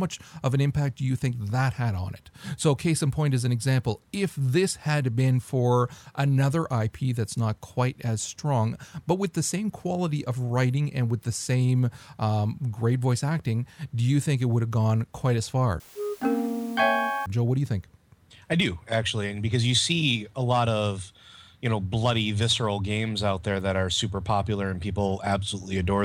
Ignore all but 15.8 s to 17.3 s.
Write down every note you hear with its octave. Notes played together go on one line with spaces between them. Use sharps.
G#4
A#3 C4 C#4 A#4
C#5 E5 G5 G#5 C#6 G6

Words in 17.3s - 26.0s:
Joe what do you think? I do actually, and because you see a lot of, you know, bloody, visceral games out there that are super popular and people absolutely adore